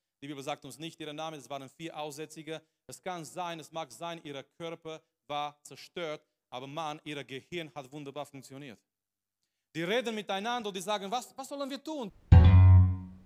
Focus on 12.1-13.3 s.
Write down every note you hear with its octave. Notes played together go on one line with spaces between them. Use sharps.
E2
F#3
F#2